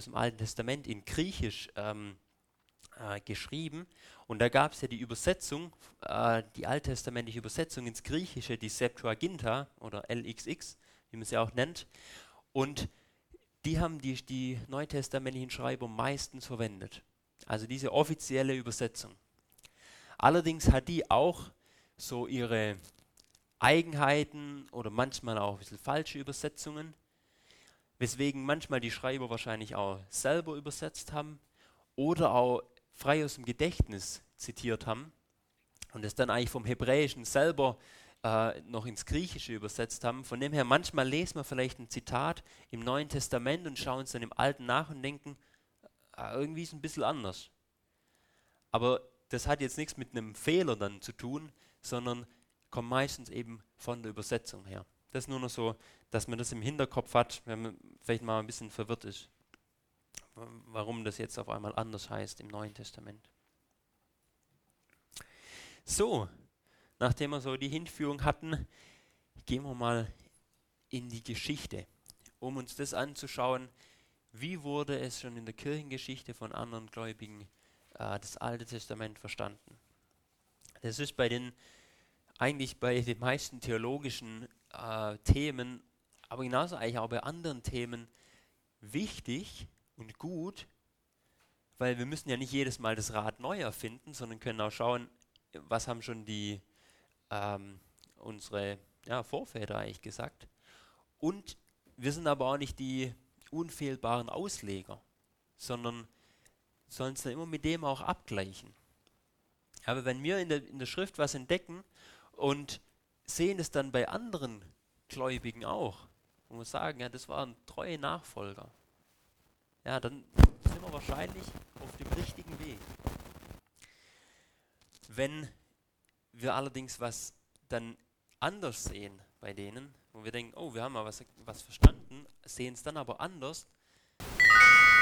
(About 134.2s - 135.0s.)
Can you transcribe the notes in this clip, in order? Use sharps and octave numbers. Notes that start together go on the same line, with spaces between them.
B6
A#6
D#6
F#6
C#7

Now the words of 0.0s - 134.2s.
dem Alten Testament in Griechisch ähm, äh, geschrieben. Und da gab es ja die Übersetzung, äh, die alttestamentliche Übersetzung ins Griechische, die Septuaginta oder LXX, wie man sie auch nennt. Und die haben die, die neutestamentlichen Schreiber meistens verwendet. Also diese offizielle Übersetzung. Allerdings hat die auch so ihre Eigenheiten oder manchmal auch ein bisschen falsche Übersetzungen, weswegen manchmal die Schreiber wahrscheinlich auch selber übersetzt haben oder auch frei aus dem Gedächtnis zitiert haben und es dann eigentlich vom Hebräischen selber äh, noch ins Griechische übersetzt haben. Von dem her, manchmal lesen wir vielleicht ein Zitat im Neuen Testament und schauen es dann im Alten nach und denken, irgendwie ist es ein bisschen anders. Aber das hat jetzt nichts mit einem Fehler dann zu tun, sondern kommt meistens eben von der Übersetzung her. Das ist nur noch so, dass man das im Hinterkopf hat, wenn man vielleicht mal ein bisschen verwirrt ist, warum das jetzt auf einmal anders heißt im Neuen Testament. So, nachdem wir so die Hinführung hatten, gehen wir mal in die Geschichte, um uns das anzuschauen, wie wurde es schon in der Kirchengeschichte von anderen Gläubigen äh, das Alte Testament verstanden? Das ist bei den eigentlich bei den meisten theologischen äh, Themen, aber genauso eigentlich auch bei anderen Themen wichtig und gut, weil wir müssen ja nicht jedes Mal das Rad neu erfinden, sondern können auch schauen, was haben schon die ähm, unsere ja, Vorväter eigentlich gesagt. Und wir sind aber auch nicht die unfehlbaren Ausleger, sondern sollen es dann immer mit dem auch abgleichen. Aber wenn wir in der, in der Schrift was entdecken und sehen es dann bei anderen Gläubigen auch, und wir sagen, ja, das waren treue Nachfolger, ja, dann sind wir wahrscheinlich auf dem richtigen Weg. Wenn wir allerdings was dann anders sehen bei denen, wo wir denken, oh, wir haben mal was, was verstanden, sehen es dann aber anders,